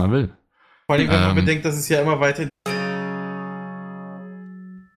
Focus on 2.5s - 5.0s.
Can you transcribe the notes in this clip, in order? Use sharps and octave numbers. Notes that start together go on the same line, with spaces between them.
C#3 F#3 C#4 D#4 G#4 E6 A6 D7